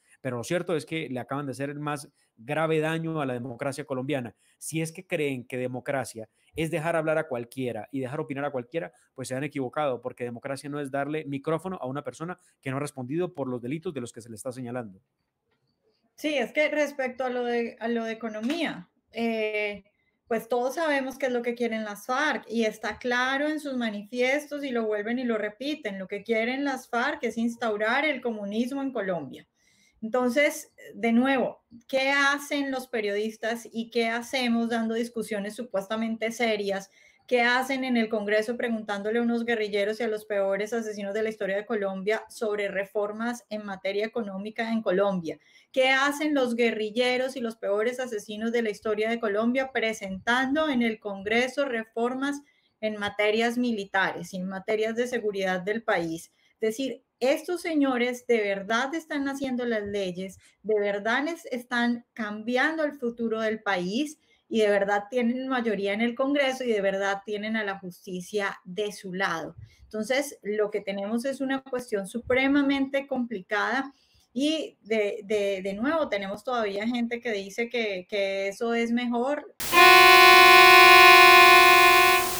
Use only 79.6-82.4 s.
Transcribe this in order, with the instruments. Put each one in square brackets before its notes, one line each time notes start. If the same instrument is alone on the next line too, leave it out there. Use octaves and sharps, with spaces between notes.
[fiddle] F4 F#4